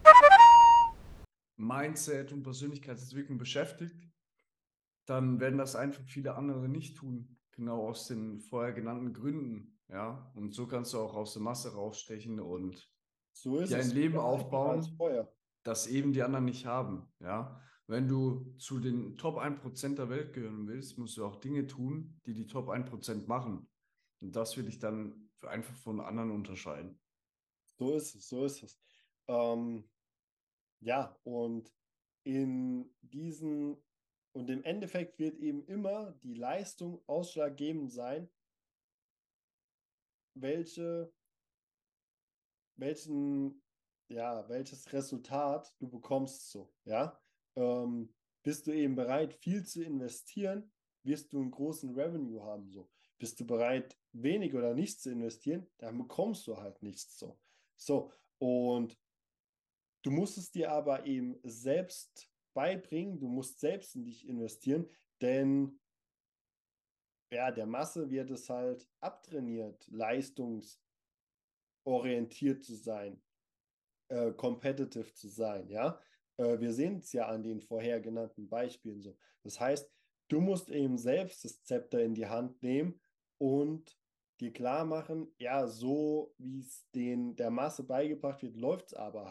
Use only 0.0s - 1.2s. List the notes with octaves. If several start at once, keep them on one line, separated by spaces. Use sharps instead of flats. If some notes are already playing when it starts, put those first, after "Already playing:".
D#5
B5
D5
G5
A#5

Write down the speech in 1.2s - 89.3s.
Mindset und Persönlichkeitsentwicklung beschäftigt, dann werden das einfach viele andere nicht tun. Genau aus den vorher genannten Gründen. Ja, und so kannst du auch aus der Masse rausstechen und so dir ein Leben aufbauen. Das eben die anderen nicht haben. Ja? Wenn du zu den Top 1% der Welt gehören willst, musst du auch Dinge tun, die die Top 1% machen. Und das will dich dann einfach von anderen unterscheiden. So ist es, so ist es. Ähm, ja, und in diesen, und im Endeffekt wird eben immer die Leistung ausschlaggebend sein, welche, welchen, ja, welches Resultat du bekommst so, ja. Ähm, bist du eben bereit, viel zu investieren, wirst du einen großen Revenue haben, so. Bist du bereit, wenig oder nichts zu investieren, dann bekommst du halt nichts so. So, und du musst es dir aber eben selbst beibringen, du musst selbst in dich investieren, denn ja, der Masse wird es halt abtrainiert, leistungsorientiert zu sein, äh, competitive zu sein, ja. Äh, wir sehen es ja an den vorher genannten Beispielen so. Das heißt, du musst eben selbst das Zepter in die Hand nehmen und dir klar machen, ja, so wie es den der Masse beigebracht wird, läuft es aber